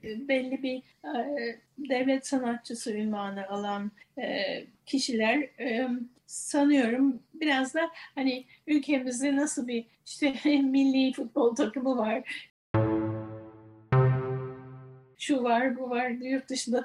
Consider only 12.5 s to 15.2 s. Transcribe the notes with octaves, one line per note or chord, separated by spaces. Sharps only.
A2
C3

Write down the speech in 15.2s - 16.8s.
şu var, bu var, yurt dışında